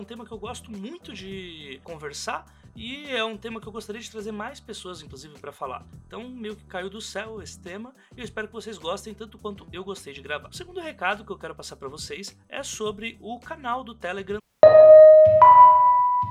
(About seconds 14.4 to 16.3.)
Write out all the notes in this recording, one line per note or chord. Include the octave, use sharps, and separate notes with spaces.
D#5
B5